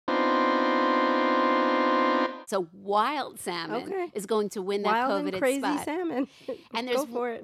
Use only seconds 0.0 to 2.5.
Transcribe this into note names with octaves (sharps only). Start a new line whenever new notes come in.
B3 C4 D4 D#4 F4 C5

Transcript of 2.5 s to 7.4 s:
So, wild salmon Okay. is going to win that Wild coveted and crazy spot. salmon. And Go there's for it.